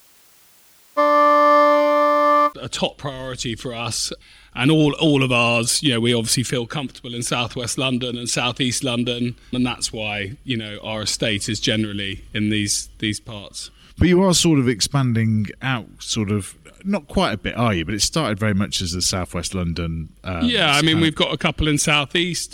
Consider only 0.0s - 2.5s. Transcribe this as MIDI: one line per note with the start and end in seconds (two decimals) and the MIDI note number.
0.97 2.46 62
0.97 2.46 74
0.97 2.46 84